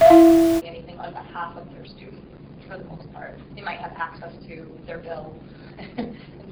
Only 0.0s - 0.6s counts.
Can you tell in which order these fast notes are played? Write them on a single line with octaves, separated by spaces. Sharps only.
E5 F5 E4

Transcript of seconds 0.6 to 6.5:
anything on behalf of their student for the most part. They might have access to their bill and